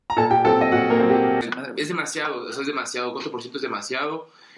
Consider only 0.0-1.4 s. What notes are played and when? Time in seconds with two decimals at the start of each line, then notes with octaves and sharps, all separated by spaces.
0.10 A#5
0.17 A#2 A4 A5
0.31 G4 G5
0.44 F#3 C4 A4 A5
0.61 D#5
0.72 A#2 F#4 F#5
0.90 A#3 A#4
1.00 F#3 C4
1.10 G4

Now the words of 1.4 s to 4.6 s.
sea, madre, güey. es demasiado, o sea, es demasiado, 4% es demasiado